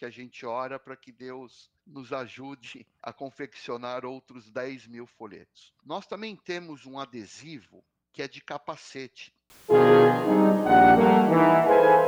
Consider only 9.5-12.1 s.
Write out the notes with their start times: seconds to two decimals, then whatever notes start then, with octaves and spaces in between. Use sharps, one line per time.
9.70 B2 D#3 F3 D4 F4 G#4
10.25 G3 G#3 C4 D4 D#4
10.66 A#1 G2 A#2 F3 G4 F#5
10.96 G3 A3 A#3
11.28 E3 D#4
11.66 G#4 A4 B4 C5 F5 G#5